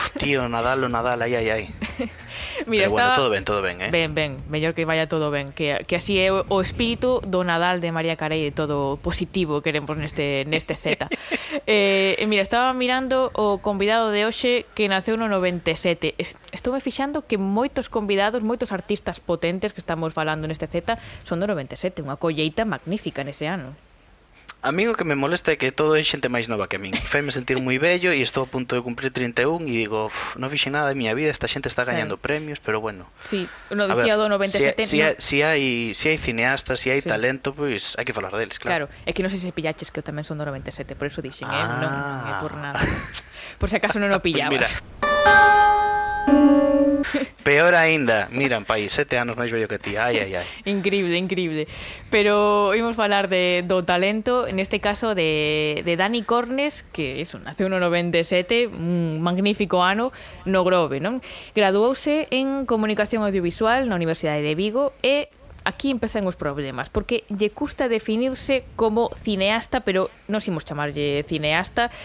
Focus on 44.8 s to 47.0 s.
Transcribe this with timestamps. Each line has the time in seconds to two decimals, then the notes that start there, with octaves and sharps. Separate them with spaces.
45.03 D5
45.26 G#4 G6
46.27 C#4 D4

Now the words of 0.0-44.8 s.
tío, Nadal, o Nadal, ai, ai, ai Mira, Pero estaba... bueno, todo ben, todo ben, eh? Ben, ben, mellor que vaya todo ben Que, que así é o, o espírito do Nadal de María Carey E todo positivo que queremos neste, neste Z eh, Mira, estaba mirando o convidado de hoxe Que naceu no 97 Estou me fixando que moitos convidados, moitos artistas potentes que que estamos falando neste Z son do 97, unha colleita magnífica nese ano. A mí o que me molesta é que todo é xente máis nova que a min. Faime sentir moi bello e estou a punto de cumprir 31 e digo, non fixe nada de miña vida, esta xente está gañando claro. premios, pero bueno. Sí, no dicía do 97. Si, si, no... si, hai, si hai cineastas, si hai sí. talento, pois pues, hai que falar deles, claro. Claro, é que non sei se pillaches que eu tamén son do 97, por iso dixen, ah. eh? non, non é por nada. Ah. Por se acaso non o pillabas.